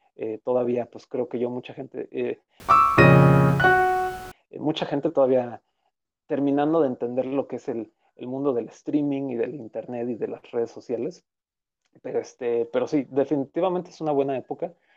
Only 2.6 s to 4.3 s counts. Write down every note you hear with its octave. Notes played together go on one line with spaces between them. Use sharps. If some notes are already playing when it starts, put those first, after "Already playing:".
C#6 D6 E6
F2 A#2 C#3 D#5 A#6 D#7
F#4 F#6